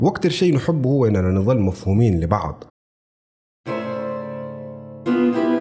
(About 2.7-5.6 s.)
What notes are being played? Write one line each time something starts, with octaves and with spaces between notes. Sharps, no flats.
G#2 C#3 A3 C5 D5
G#3 B3 D4 F4
G#3 C4 E4 F4 G4 B4